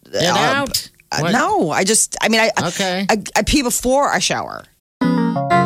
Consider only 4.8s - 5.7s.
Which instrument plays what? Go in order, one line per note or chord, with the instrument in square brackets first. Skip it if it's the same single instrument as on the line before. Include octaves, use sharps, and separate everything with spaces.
[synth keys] F3 C#4 [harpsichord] G#3 [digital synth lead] B3
[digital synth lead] A#3
[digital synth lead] C#3 [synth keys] F5
[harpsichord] F#2 C#3 [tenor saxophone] F4 [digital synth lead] B6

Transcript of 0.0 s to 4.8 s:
Get uh, out. uh, no, I just, I mean, I, Okay. I, I pee before I shower.